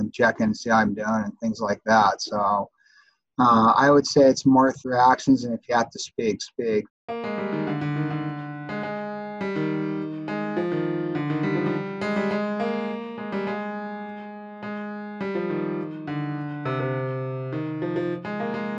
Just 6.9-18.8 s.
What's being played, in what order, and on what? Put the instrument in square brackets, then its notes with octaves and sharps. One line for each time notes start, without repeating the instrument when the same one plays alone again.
[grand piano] A#3
G#3
G3
D#3
D3
D3
D#3
D3
G#3
G#3
G3
D#3
G#3
F3
D#3
D3
D#3
G3
F3
G3
G#3
G3
G#3
A#3
G#3
G3
G#3
G#3
G3
F3
D#3
D3
C3
C3
D#3
F3
F3
G#3
A#3
G#3